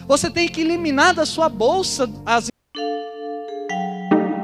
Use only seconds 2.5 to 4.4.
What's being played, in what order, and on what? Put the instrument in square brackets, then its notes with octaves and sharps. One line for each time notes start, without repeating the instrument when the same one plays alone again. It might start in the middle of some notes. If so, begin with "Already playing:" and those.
[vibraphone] D4 A4 F5
G#4
F#3 F5 G5
[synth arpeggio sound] G3 A3 D#4